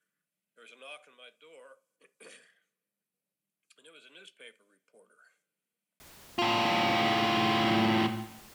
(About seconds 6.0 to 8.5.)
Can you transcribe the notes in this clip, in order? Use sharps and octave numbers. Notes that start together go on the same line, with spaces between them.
A2 F4